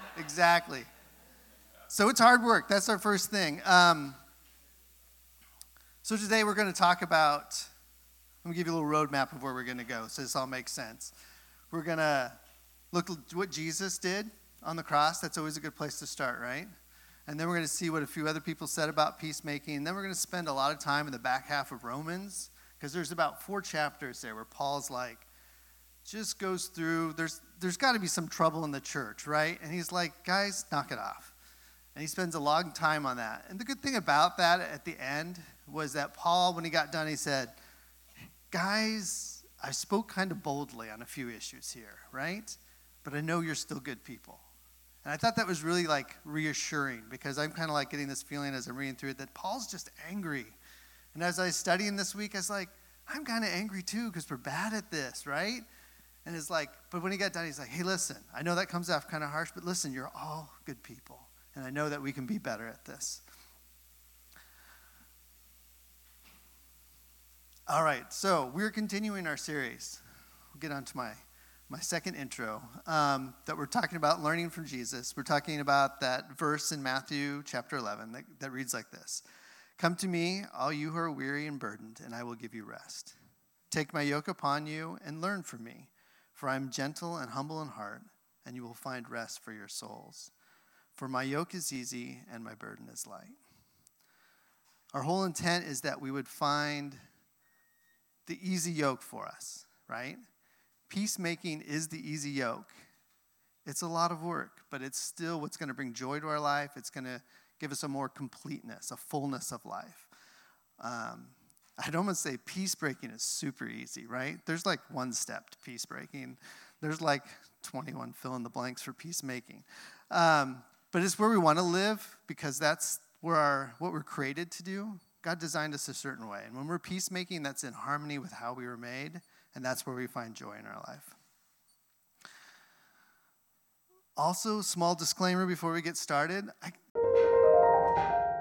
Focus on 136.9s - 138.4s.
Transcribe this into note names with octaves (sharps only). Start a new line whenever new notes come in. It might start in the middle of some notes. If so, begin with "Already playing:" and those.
A#4
C5
A#4
A#4
C5
D#5
F5
A#5
G5
A#5
G5
F5